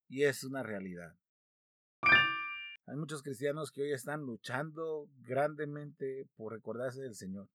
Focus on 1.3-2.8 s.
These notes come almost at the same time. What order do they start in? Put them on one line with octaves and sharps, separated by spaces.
D6 D7 G6 A6 F7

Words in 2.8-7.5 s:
Hay muchos cristianos que hoy están luchando grandemente por recordarse del Señor.